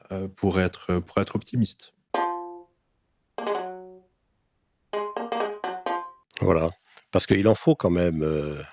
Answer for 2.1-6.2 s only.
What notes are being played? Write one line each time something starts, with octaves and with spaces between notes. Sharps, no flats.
F3
A#3
G#3
F#3
G#3
A#3
A#3
G#3
F#3
F3